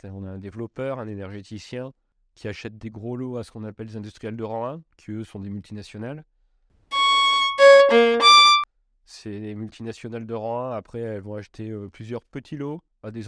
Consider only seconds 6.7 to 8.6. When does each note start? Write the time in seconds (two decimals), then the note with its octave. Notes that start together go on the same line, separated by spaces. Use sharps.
6.93 C#6
7.59 C#5
7.91 A#3
8.22 D6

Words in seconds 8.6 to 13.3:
Ces multinationales de rang 1, après, elles vont acheter euh, plusieurs petits lots à des